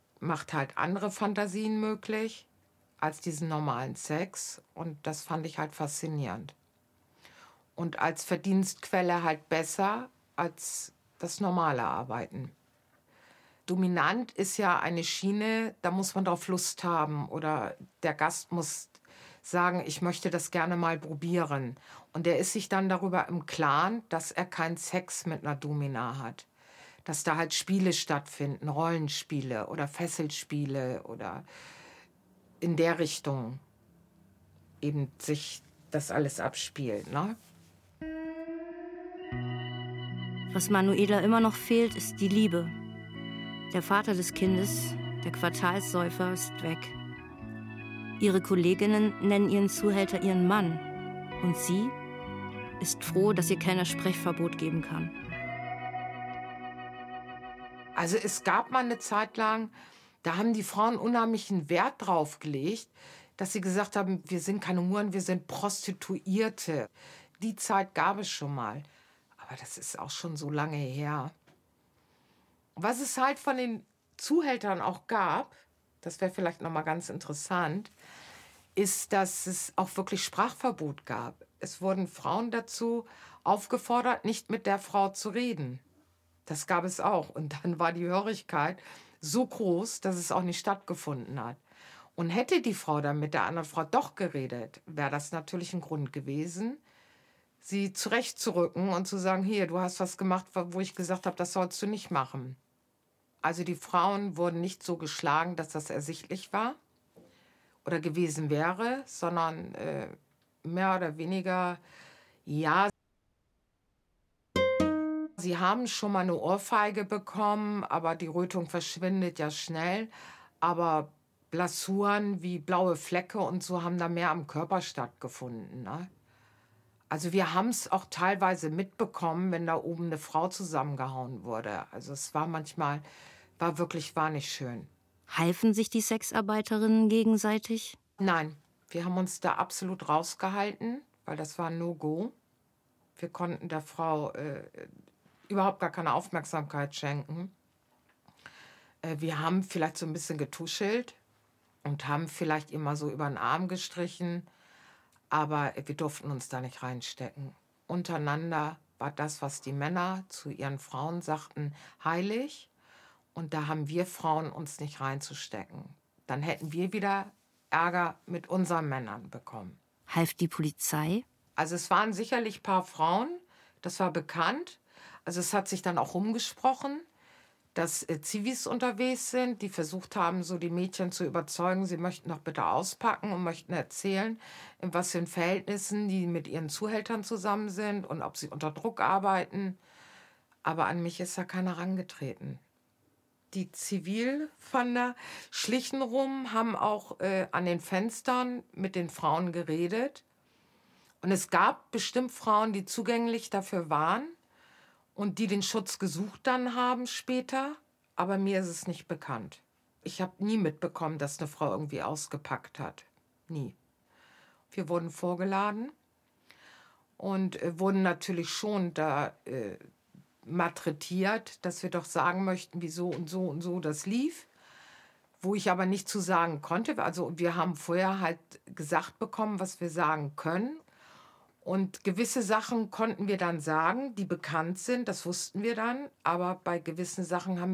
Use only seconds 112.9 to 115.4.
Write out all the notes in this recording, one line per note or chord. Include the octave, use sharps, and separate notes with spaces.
C5
D#4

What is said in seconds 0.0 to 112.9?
macht halt andere Fantasien möglich als diesen normalen Sex. Und das fand ich halt faszinierend. Und als Verdienstquelle halt besser als das normale Arbeiten. Dominant ist ja eine Schiene, da muss man drauf Lust haben oder der Gast muss sagen, ich möchte das gerne mal probieren. Und er ist sich dann darüber im Klaren, dass er keinen Sex mit einer Domina hat. Dass da halt Spiele stattfinden, Rollenspiele oder Fesselspiele oder in der Richtung eben sich das alles abspielt. Ne? Was Manuela immer noch fehlt, ist die Liebe. Der Vater des Kindes, der Quartalssäufer, ist weg. Ihre Kolleginnen nennen ihren Zuhälter ihren Mann. Und sie ist froh, dass ihr keiner Sprechverbot geben kann. Also es gab mal eine Zeit lang, da haben die Frauen unheimlichen Wert drauf gelegt, dass sie gesagt haben, wir sind keine Huren, wir sind Prostituierte. Die Zeit gab es schon mal. Aber das ist auch schon so lange her. Was es halt von den Zuhältern auch gab, das wäre vielleicht noch mal ganz interessant, ist, dass es auch wirklich Sprachverbot gab. Es wurden Frauen dazu aufgefordert, nicht mit der Frau zu reden. Das gab es auch. Und dann war die Hörigkeit so groß, dass es auch nicht stattgefunden hat. Und hätte die Frau dann mit der anderen Frau doch geredet, wäre das natürlich ein Grund gewesen, sie zurechtzurücken und zu sagen, hier, du hast was gemacht, wo ich gesagt habe, das sollst du nicht machen. Also die Frauen wurden nicht so geschlagen, dass das ersichtlich war oder gewesen wäre, sondern äh, mehr oder weniger, ja,